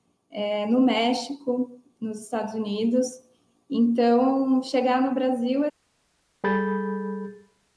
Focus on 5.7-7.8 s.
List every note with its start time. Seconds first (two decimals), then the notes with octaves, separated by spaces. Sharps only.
6.44 G3 G#4 A4 B5 G6 A6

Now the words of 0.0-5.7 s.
é, no México, nos Estados Unidos. Então, chegar no Brasil é